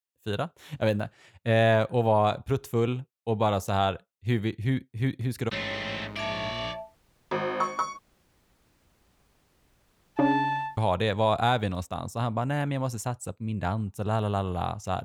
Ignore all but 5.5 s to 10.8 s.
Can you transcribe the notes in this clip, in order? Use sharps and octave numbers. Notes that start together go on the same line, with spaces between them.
A1 G#2 A3 C4 C#5
A#1 C#5 D5 E5 A5
G#1
C#6
C#6
C#3 D4 A5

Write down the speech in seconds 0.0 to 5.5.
fyra, jag vet inte. Eh, och var pruttfull och bara så här, hur, vi- hur, hur, hur ska du